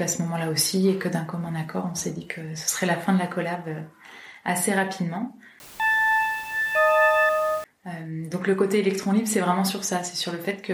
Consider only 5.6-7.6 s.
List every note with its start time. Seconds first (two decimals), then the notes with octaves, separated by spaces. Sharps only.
5.80 A5
6.75 D#5 D#6